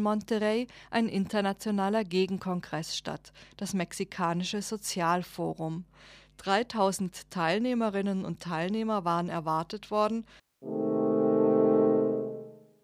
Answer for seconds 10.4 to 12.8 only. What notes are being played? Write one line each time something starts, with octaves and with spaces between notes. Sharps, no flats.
C3 D#3 G#3 A3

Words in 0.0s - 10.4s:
Monterrey ein internationaler Gegenkongress statt, das Mexikanische Sozialforum. 3000 Teilnehmerinnen und Teilnehmer waren erwartet worden,